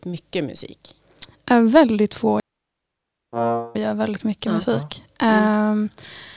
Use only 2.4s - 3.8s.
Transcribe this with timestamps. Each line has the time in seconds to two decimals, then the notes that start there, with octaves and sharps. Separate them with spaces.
3.33 A#2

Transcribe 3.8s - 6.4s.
gör väldigt mycket Ja. musik. Ehm,